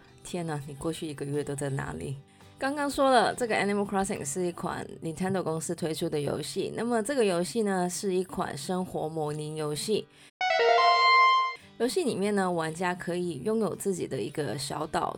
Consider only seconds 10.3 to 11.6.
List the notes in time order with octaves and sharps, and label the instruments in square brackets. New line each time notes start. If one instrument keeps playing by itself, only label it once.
[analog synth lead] F#5
E5
A#4
F5
C6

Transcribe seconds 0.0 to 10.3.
天哪，你过去一个月都在哪里？刚刚说了，这个 Animal Crossing 是一款 Nintendo 公司推出的游戏。那么这个游戏呢，是一款生活模拟游戏。